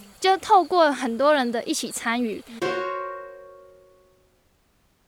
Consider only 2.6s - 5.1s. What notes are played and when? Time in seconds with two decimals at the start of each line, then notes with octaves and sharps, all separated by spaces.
2.62 F#4 A#4 C5 C#5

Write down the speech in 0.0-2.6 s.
就透过很多人的一起参与，